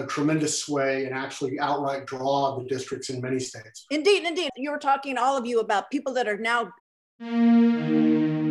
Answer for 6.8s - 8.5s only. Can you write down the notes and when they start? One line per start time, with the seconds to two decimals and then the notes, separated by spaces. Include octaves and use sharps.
7.19 A#3
7.73 D#3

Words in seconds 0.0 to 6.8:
a tremendous sway and actually outright draw the districts in many states. Indeed, indeed. You were talking, all of you, about people that are now